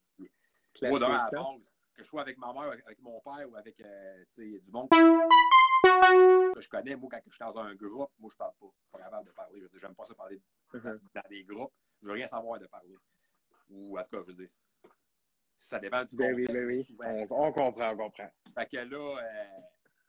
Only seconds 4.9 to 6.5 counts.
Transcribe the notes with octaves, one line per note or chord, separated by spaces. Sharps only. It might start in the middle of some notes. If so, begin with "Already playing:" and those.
E4
B5
C6
F#4
F#4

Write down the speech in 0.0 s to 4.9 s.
journée. Moi, d'un à la hein? base, que je sois avec ma mère, avec mon père ou avec euh, du monde